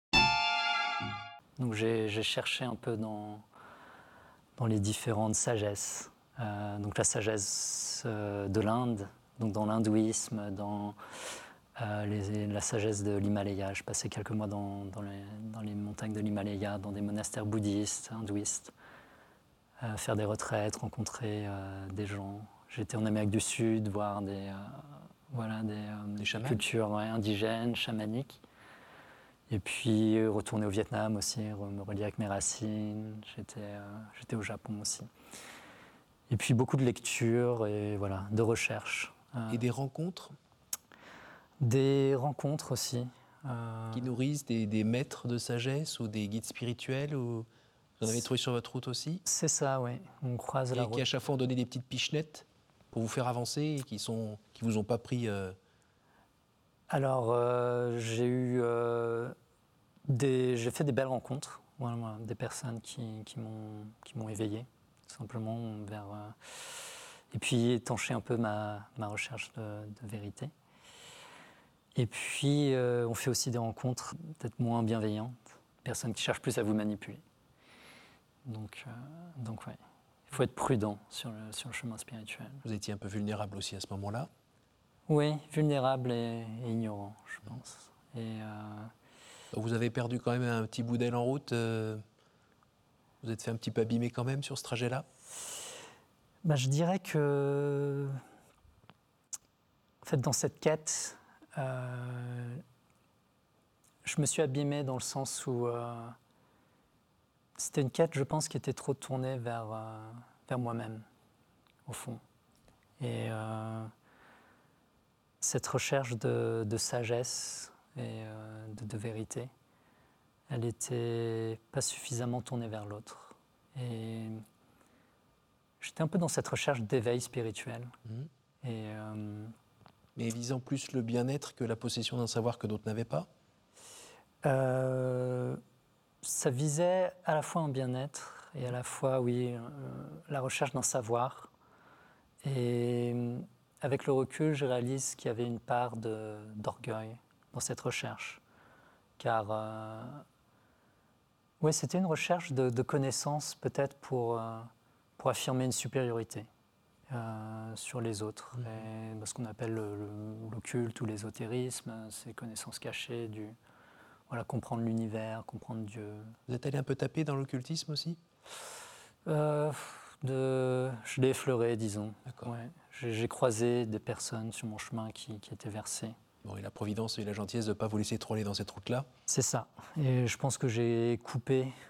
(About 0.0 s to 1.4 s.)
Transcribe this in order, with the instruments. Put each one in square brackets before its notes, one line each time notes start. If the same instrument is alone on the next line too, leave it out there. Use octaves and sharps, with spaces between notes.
[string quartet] F5 G#5 D6 [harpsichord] A5